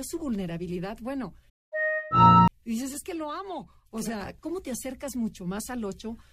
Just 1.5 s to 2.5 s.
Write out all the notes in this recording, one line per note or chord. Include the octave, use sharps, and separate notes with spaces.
D#5
A#1 F2 A#5 E6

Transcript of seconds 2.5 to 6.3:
dices, es que lo amo. O sea, ¿cómo te acercas mucho más al ocho